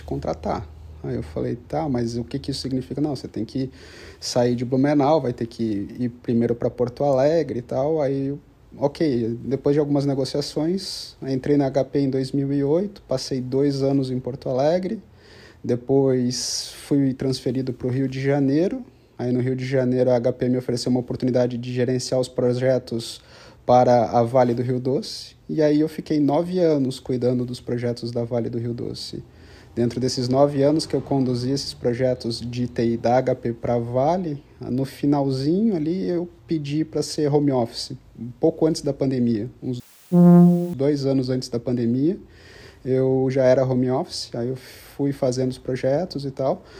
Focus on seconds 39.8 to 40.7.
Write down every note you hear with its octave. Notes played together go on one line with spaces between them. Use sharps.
F3